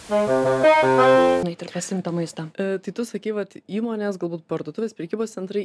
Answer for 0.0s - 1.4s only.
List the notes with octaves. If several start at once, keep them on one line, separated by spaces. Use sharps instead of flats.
G#3
C3
C3
D#4
C3
C4
F2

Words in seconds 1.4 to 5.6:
nueit ir pasiimt to maisto E, Tai tu sakai, vat, įmonės, galbūt parduotuvės, prekybos centrai,